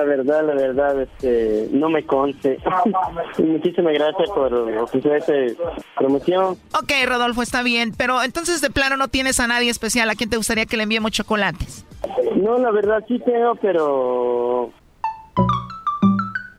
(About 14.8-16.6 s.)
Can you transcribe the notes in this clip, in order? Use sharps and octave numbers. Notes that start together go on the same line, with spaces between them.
A5
C#2 B2 F#3 B5
D6
C#6
E6
D6
A2 G3 D6
E6
F#6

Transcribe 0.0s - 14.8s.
verdad, la verdad, este, no me conste. Muchísimas gracias por ofrecer esta promoción. Ok, Rodolfo, está bien, pero entonces de plano no tienes a nadie especial a quien te gustaría que le enviemos chocolates. No, la verdad sí tengo, pero